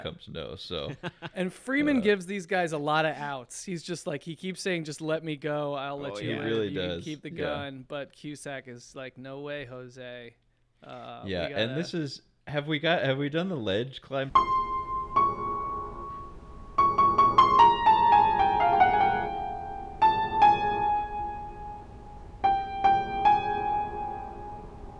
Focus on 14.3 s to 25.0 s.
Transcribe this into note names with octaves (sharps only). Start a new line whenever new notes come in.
C6
C#6
C#6
C#6
C#6
C6
A#5
A5
G#5
G5
F5
G5
F#5
G#5
G5
A5
G#5
G5
G5
G#5